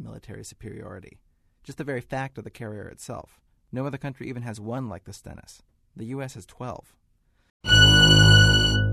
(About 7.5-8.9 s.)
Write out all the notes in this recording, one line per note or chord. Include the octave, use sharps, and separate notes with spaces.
G#1 F#6